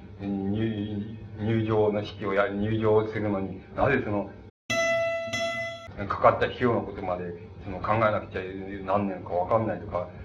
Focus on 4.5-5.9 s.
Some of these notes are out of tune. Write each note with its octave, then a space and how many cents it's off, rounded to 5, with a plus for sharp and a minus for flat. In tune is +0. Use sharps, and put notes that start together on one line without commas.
E5 +20
E5 +30